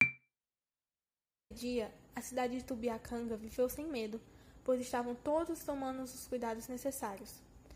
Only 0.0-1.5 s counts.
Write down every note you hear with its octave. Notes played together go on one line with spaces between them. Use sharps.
D7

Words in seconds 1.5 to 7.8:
dia, a cidade de Tubiacanga viveu sem medo, pois estavam todos tomando os cuidados necessários.